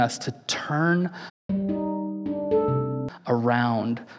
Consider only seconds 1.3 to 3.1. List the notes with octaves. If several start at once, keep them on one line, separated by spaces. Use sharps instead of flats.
G3
D#4
D4
A4
C3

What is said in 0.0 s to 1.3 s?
us to turn